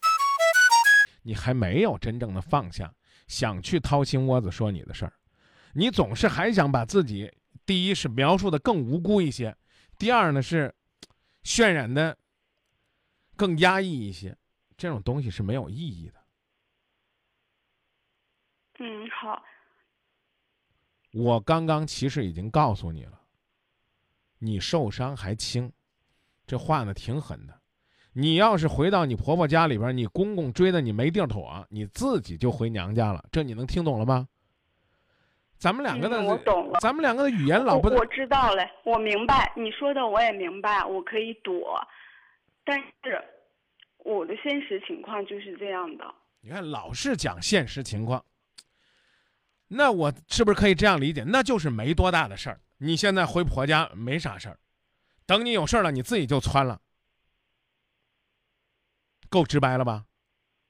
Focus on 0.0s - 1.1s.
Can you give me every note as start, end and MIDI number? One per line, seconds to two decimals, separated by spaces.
0.03 0.17 88
0.19 0.36 85
0.39 0.51 76
0.54 0.70 90
0.71 0.82 82
0.85 1.02 92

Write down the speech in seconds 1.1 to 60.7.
你还没有真正的放下，想去掏心窝子说你的事儿，你总是还想把自己第一是描述的更无辜一些，第二呢是渲染的更压抑一些，这种东西是没有意义的。嗯，好。我刚刚其实已经告诉你了，你受伤还轻，这话呢挺狠的。你要是回到你婆婆家里边，你公公追的你没地儿躲，你自己就回娘家了。这你能听懂了吗？咱们两个的，我懂了。咱们两个的语言老不，我知道了，我明白你说的，我也明白，我可以躲，但是我的现实情况就是这样的。你看，老是讲现实情况。那我是不是可以这样理解？那就是没多大的事儿。你现在回婆家没啥事儿，等你有事儿了，你自己就窜了，够直白了吧？